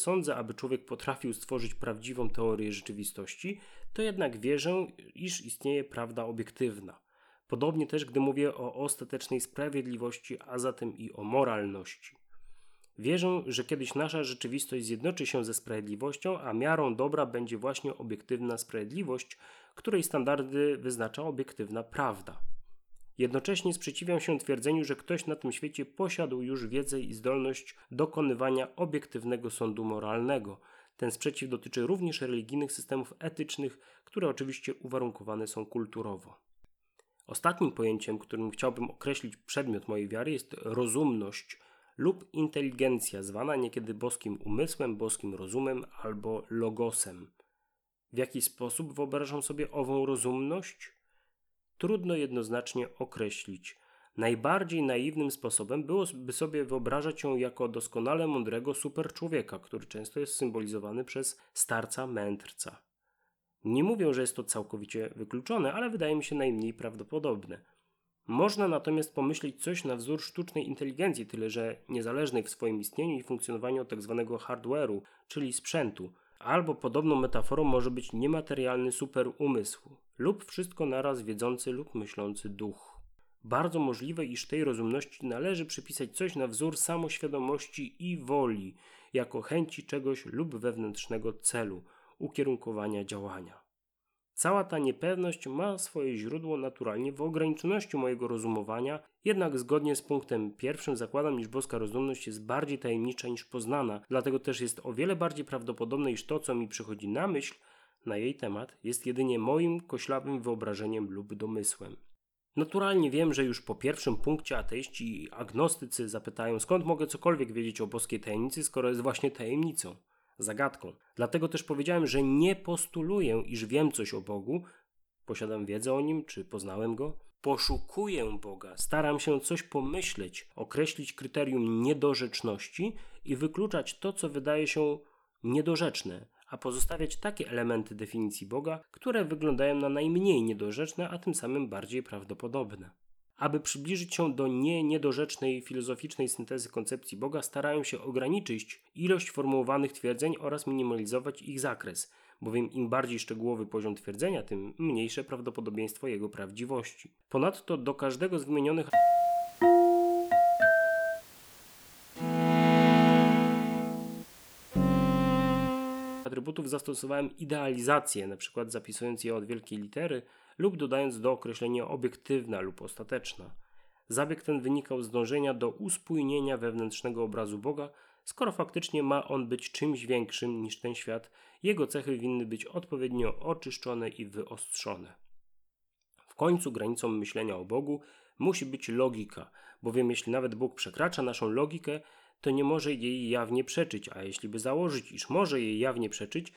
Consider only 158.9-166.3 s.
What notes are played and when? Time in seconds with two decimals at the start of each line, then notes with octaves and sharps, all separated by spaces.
158.93 F5
159.62 F4 F5
160.32 F5
160.60 E5 G6
162.21 E3 A3 B3
164.75 F#1 F#2 C4